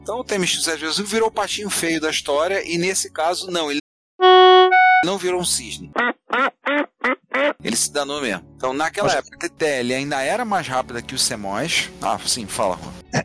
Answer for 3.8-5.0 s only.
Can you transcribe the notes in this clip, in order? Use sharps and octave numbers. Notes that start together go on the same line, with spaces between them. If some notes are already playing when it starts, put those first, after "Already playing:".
F#4
F#5